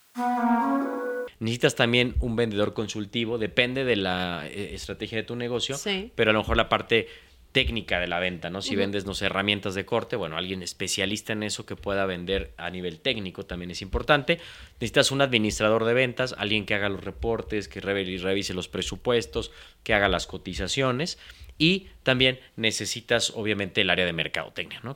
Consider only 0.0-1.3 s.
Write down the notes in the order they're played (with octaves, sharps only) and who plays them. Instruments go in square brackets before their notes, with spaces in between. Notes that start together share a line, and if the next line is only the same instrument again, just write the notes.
[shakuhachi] B3
A#3
C#4
B4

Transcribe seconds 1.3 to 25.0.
Necesitas también un vendedor consultivo, depende de la eh, estrategia de tu negocio, pero a lo mejor la parte técnica de la venta, ¿no? Si vendes, no sé, herramientas de corte, bueno, alguien especialista en eso que pueda vender a nivel técnico también es importante. Necesitas un administrador de ventas, alguien que haga los reportes, que revise los presupuestos, que haga las cotizaciones. Y también necesitas, obviamente, el área de mercadotecnia, ¿no?